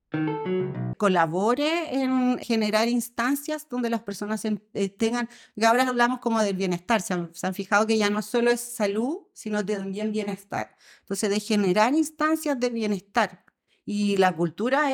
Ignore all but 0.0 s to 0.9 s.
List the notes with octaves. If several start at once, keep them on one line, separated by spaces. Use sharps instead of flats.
D#3
A4
F#3
C#2
B1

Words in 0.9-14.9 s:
colabore en generar instancias donde las personas eh, tengan, ahora hablamos como del bienestar, se han, fijado que ya no solo es salud, sino también bienestar. Entonces, de generar instancias de bienestar. Y la cultura